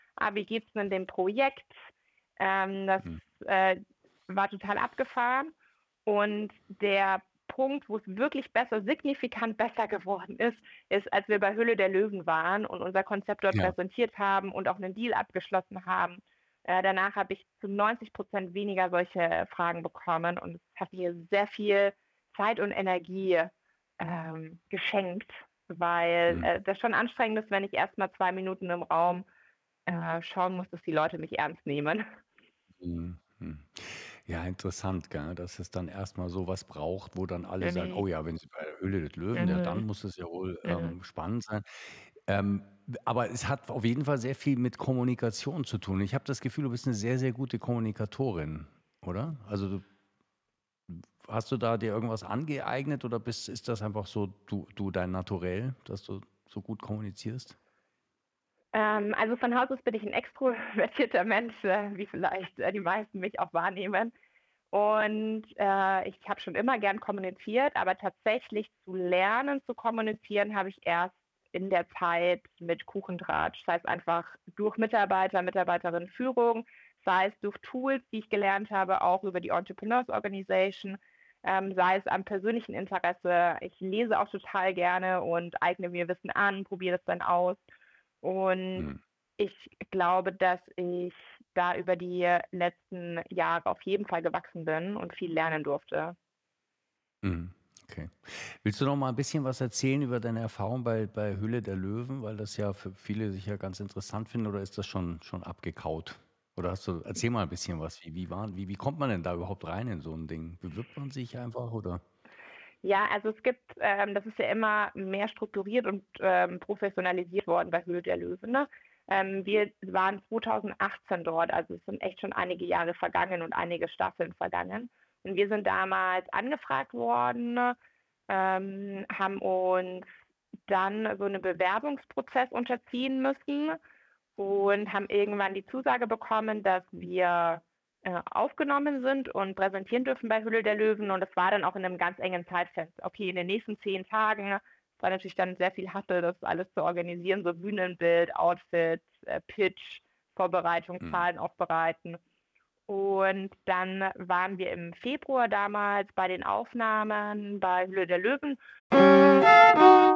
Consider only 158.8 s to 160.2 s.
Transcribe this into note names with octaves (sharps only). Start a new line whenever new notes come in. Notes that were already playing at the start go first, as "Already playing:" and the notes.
G3 C#4
A4 F5
D#4 F#4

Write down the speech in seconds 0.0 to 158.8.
Ah, wie geht's denn dem Projekt? Ähm, das mhm. äh, war total abgefahren. Und der Punkt, wo es wirklich besser, signifikant besser geworden ist, ist, als wir bei Hülle der Löwen waren und unser Konzept dort ja. präsentiert haben und auch einen Deal abgeschlossen haben. Äh, danach habe ich zu 90 Prozent weniger solche Fragen bekommen und es hat mir sehr viel Zeit und Energie ähm, geschenkt, weil mhm. äh, das schon anstrengend ist, wenn ich erst mal zwei Minuten im Raum äh, schauen muss, dass die Leute mich ernst nehmen. Mhm. Ja, interessant, gell, dass es dann erstmal so was braucht, wo dann alle sagen: „Oh ja, wenn sie bei der Höhle des Löwen, ja, dann muss es ja wohl, ähm, spannend sein.“ Ähm, aber es hat auf jeden Fall sehr viel mit Kommunikation zu tun. Ich habe das Gefühl, du bist eine sehr, sehr gute Kommunikatorin, oder? Also, du hast du da dir irgendwas angeeignet oder bist ist das einfach so du du dein Naturell, dass du so gut kommunizierst? Ähm, also von Haus aus bin ich ein extrovertierter Mensch, äh, wie vielleicht äh, die meisten mich auch wahrnehmen. Und äh, ich habe schon immer gern kommuniziert, aber tatsächlich zu lernen zu kommunizieren habe ich erst in der Zeit mit Kuchentratsch. Das heißt einfach durch Mitarbeiter, Mitarbeiterinnen Führung, sei es durch Tools, die ich gelernt habe, auch über die Entrepreneurs Organization, ähm, sei es am persönlichen Interesse. Ich lese auch total gerne und eigne mir Wissen an, probiere das dann aus. Und mhm. ich glaube, dass ich da über die letzten Jahre auf jeden Fall gewachsen bin und viel lernen durfte. Mhm. Okay. Willst du noch mal ein bisschen was erzählen über deine Erfahrung bei, bei Hülle der Löwen, weil das ja für viele sicher ganz interessant finden oder ist das schon, schon abgekaut? Oder hast du, erzähl mal ein bisschen was, wie, wie, war, wie, wie kommt man denn da überhaupt rein in so ein Ding? Bewirbt man sich einfach oder? Ja, also es gibt, ähm, das ist ja immer mehr strukturiert und ähm, professionalisiert worden bei Höhle der Löwen. Ne? Ähm, wir waren 2018 dort, also es sind echt schon einige Jahre vergangen und einige Staffeln vergangen. Und wir sind damals angefragt worden, ähm, haben uns dann so einen Bewerbungsprozess unterziehen müssen und haben irgendwann die Zusage bekommen, dass wir äh, aufgenommen sind und präsentieren dürfen bei Hülle der Löwen. Und das war dann auch in einem ganz engen Zeitfenster. Okay, in den nächsten zehn Tagen war natürlich dann sehr viel Hassel, das alles zu organisieren, so Bühnenbild, Outfit, äh, Pitch, Vorbereitung, mhm. Zahlen aufbereiten. Und dann waren wir im Februar damals bei den Aufnahmen bei Hülle der Löwen